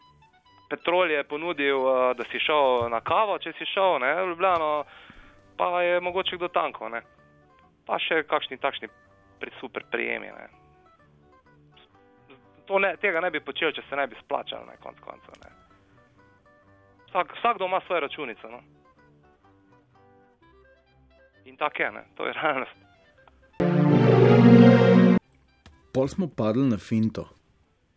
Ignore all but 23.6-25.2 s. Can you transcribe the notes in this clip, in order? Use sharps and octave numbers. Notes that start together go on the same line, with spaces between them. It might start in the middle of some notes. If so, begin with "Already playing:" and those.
Already playing: D3 F3
B2 F#3 A#3 G4 A4
G#4 A#4
A#4 C5